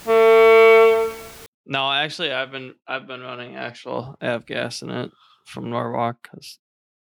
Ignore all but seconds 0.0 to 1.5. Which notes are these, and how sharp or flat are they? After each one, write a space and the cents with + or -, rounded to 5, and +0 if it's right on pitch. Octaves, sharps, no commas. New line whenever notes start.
A3 +40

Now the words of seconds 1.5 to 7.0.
No, actually, I've been I've been running actual av gas in it from Norwalk because